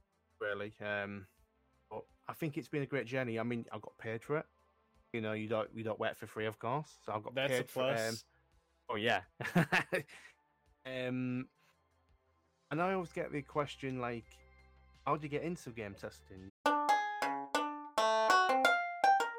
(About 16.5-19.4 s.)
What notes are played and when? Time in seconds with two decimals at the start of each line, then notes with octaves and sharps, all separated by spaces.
16.66 D4
16.89 G#4
17.22 C#3
17.55 D4
17.98 A3
18.30 F#4
18.49 C4
18.65 F5
19.04 G5
19.20 A#4